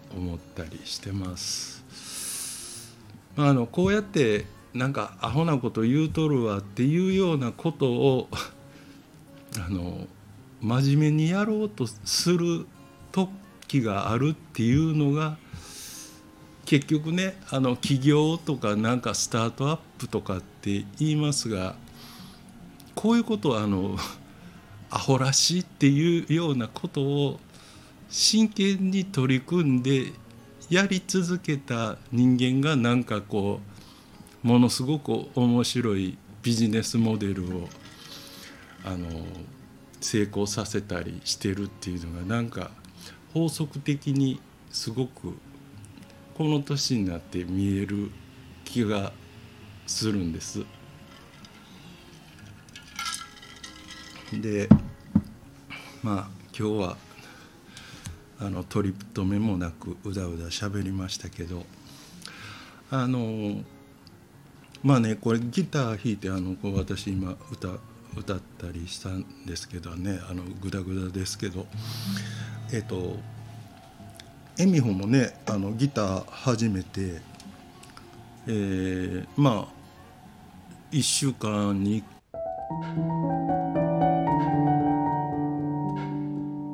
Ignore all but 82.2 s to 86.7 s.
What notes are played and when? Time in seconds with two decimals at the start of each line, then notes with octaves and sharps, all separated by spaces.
82.34 E5
82.46 F#5
82.58 G5
82.70 E3 A#5
82.97 E3
83.09 A#5
83.23 C#4
83.30 G5
83.49 C#4 F#5
83.75 E3 D5
84.01 C#4 F#5
84.27 D3 A#5
84.47 G5
84.53 D3
84.67 F#5
84.80 D3
84.86 G5
85.06 D3 A#5
85.32 D3
85.59 D3
85.84 G3
86.11 D4
86.37 D4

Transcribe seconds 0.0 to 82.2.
思ったりしてます。まあ、あのこうやってなんかアホなこと言うとるわっていうようなことをあの真面目にやろうとする時があるっていうのが結局ねあの起業とかなんかスタートアップとかって言いますがこういうことはあのアホらしいっていうようなことを真剣に取り組んでやり続けた人間がなんかこうものすごく面白いビジネスモデルをあの成功させたりしてるっていうのがなんか法則的にすごくこの年になって見える気がするんです。でまあ今日はあの取り留めもなくうだうだ喋りましたけどあのまあねこれギター弾いてあのこう私今歌歌ったりしたんですけどねあのグダグダですけどえっと恵美穂もねあのギター始めて、えー、まあ 1週間に1